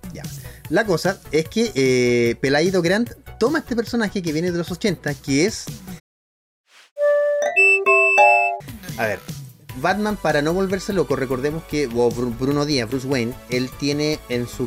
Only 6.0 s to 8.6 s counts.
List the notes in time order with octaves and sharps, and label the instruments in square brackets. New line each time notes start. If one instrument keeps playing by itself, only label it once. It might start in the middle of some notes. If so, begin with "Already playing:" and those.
[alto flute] D5
[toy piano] E5 F5
[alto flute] G4 [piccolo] E7
[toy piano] G4 [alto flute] E5 [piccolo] E7
[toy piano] D5 E5 G#5 [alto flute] F5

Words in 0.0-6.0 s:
La cosa es que eh, Grant toma este personaje que viene de los 80, que es.